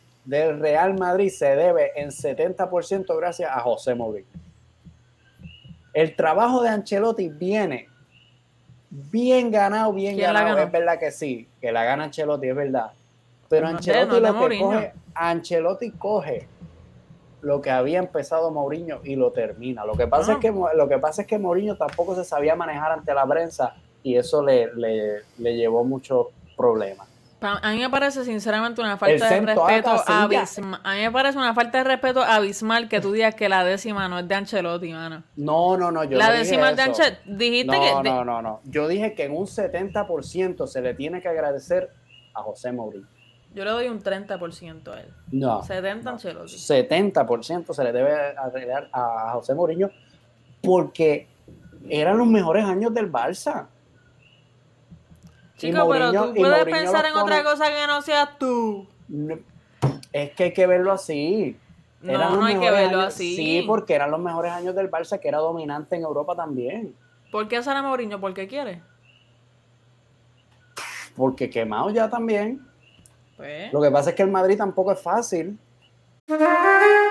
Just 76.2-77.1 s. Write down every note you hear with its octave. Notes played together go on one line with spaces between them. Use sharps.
D#4
D#4
F4
G4
G#4